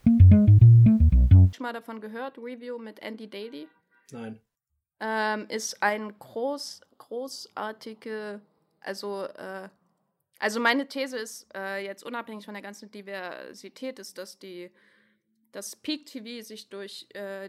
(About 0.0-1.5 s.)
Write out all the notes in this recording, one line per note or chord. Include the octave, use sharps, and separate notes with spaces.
A#3
F#2
G#3
G#2
A#2
A3
D#2
B1
F#2